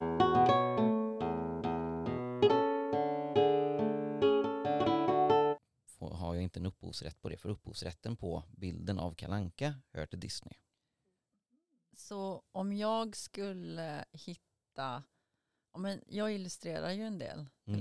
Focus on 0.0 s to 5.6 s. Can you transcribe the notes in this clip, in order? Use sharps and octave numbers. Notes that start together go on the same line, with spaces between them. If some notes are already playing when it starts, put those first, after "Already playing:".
Already playing: E2
F#4
B2
C#5
A3
E2
E2
B2
G#4
C#4 A4
D3
D3 G#4
A3
C#4 G#4
A4
D3
F#4
E4
D3 F#4
A4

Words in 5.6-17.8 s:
får, har jag inte en upphovsrätt på det för upphovsrätten på bilden av kalanka hör till Disney. Så om jag skulle hitta, men jag illustrerar ju en del till Mm.